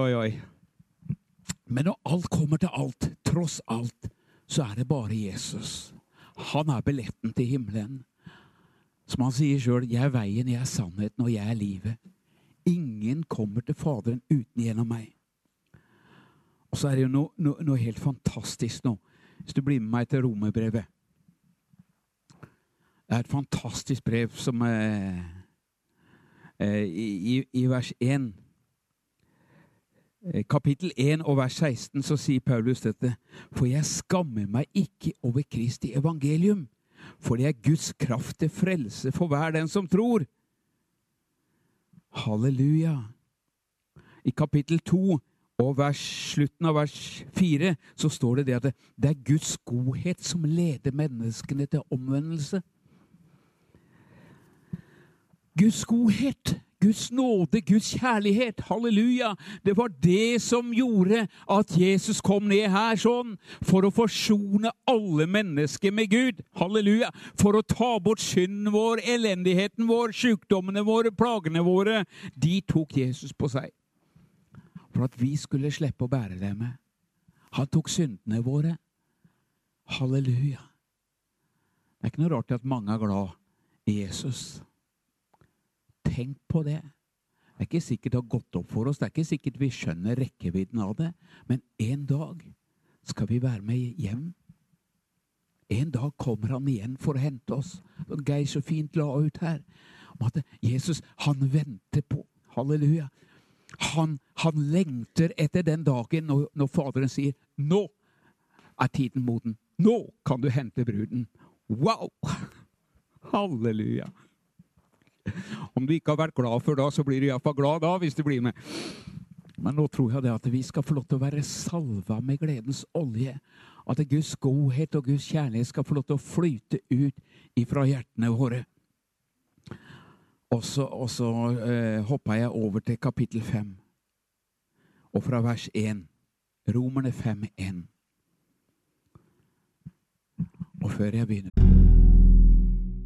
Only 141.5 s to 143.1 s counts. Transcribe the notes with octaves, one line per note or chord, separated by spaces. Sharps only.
E1 F#3